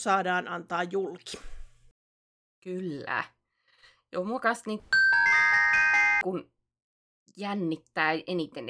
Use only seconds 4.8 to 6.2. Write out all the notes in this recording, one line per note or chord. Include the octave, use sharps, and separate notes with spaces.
G6
A#5 G#6
C7
D#6 A#6
G#6
G#5 A#6
G6 D#7
G#5 C7